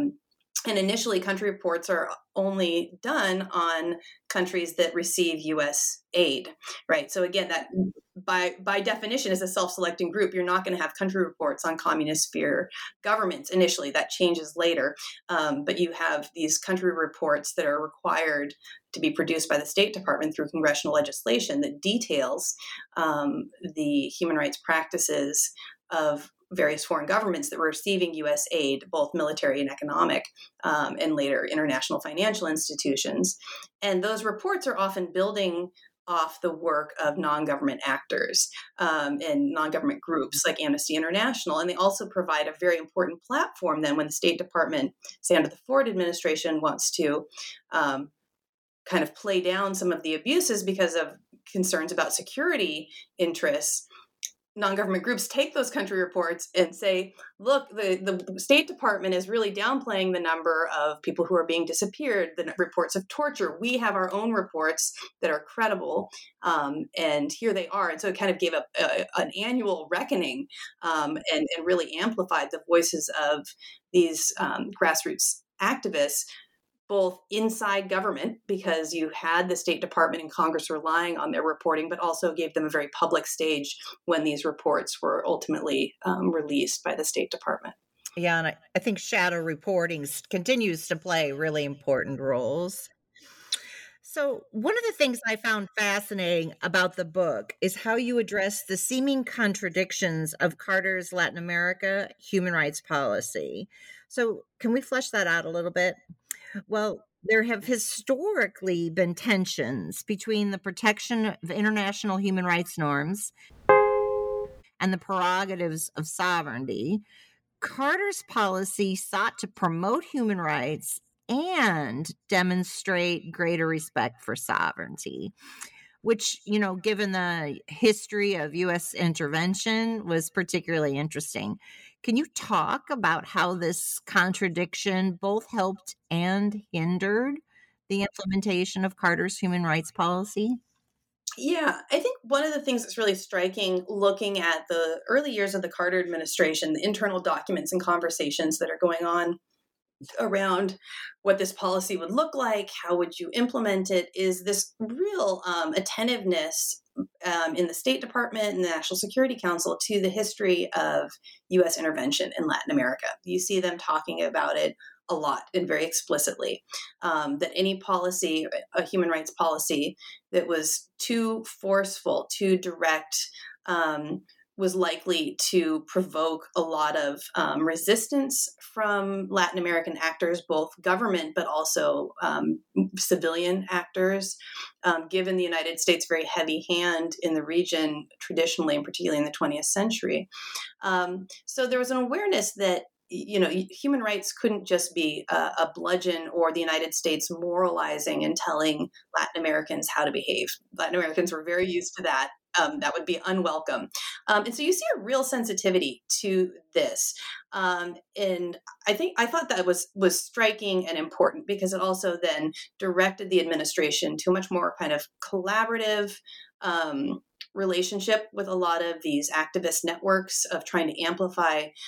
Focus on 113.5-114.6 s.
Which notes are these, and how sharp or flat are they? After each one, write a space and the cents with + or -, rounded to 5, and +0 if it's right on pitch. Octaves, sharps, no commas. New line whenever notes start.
G#4 +0 C5 -5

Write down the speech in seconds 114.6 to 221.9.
and the prerogatives of sovereignty. Carter's policy sought to promote human rights and demonstrate greater respect for sovereignty which you know given the history of US intervention was particularly interesting can you talk about how this contradiction both helped and hindered the implementation of Carter's human rights policy? Yeah, I think one of the things that's really striking looking at the early years of the Carter administration, the internal documents and conversations that are going on around what this policy would look like, how would you implement it, is this real um, attentiveness um, in the State Department and the National Security Council to the history of U.S. intervention in Latin America. You see them talking about it a lot and very explicitly um, that any policy, a human rights policy that was too forceful, too direct, um, was likely to provoke a lot of um, resistance from Latin American actors, both government but also um, civilian actors, um, given the United States' very heavy hand in the region traditionally, and particularly in the 20th century. Um, so there was an awareness that you know human rights couldn't just be a, a, bludgeon or the united states moralizing and telling latin americans how to behave. Latin americans were very used to that um, that would be unwelcome. Um, and so you see a real sensitivity to this, um, and I think I thought that was was striking and important because it also then directed the administration to a much more kind of collaborative. Um, relationship with a lot of these activist networks of trying to amplify